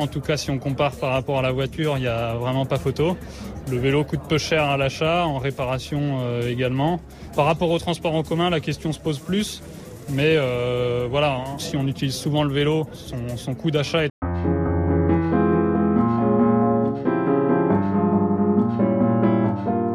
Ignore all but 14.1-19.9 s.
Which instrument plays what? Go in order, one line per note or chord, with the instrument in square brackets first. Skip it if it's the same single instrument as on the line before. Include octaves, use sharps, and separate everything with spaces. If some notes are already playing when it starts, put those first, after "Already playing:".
[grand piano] F2
C#3 E3
F2
C#3 E3
E3
G#3 C4 F4
E3
G#3 C4 F4
A#2
G#3 C#4 F4
A#2
G#3 C#4 F4
C#3
F3 C4 E4 G4
C#3
F3 C4 E4 G4
G2
F3 G#3
G2
F3 G#3
A#2
G3 C#4 E4
A#2
G3 C#4 E4
G2
G3 A#3 F4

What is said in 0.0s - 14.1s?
En tout cas, si on compare par rapport à la voiture, il n'y a vraiment pas photo. Le vélo coûte peu cher à l'achat, en réparation euh, également. Par rapport au transport en commun, la question se pose plus. Mais euh, voilà, hein, si on utilise souvent le vélo, son, son coût d'achat est